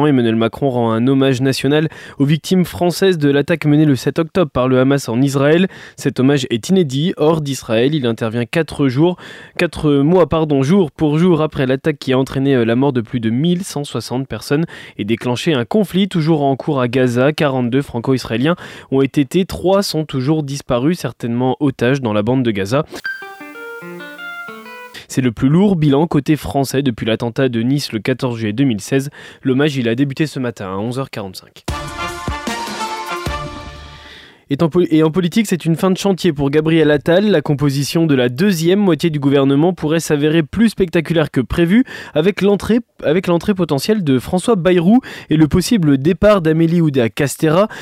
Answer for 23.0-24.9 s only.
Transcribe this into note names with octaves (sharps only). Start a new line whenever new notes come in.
G6
G4
D4
A#4
F3
D4
F5
A3
B4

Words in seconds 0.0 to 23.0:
Emmanuel Macron rend un hommage national aux victimes françaises de l'attaque menée le 7 octobre par le Hamas en Israël. Cet hommage est inédit. Hors d'Israël, il intervient 4 jours, 4 mois, pardon, jour pour jour après l'attaque qui a entraîné la mort de plus de 1160 personnes et déclenché un conflit toujours en cours à Gaza. 42 franco-israéliens ont été tués, 3 sont toujours disparus, certainement otages dans la bande de Gaza.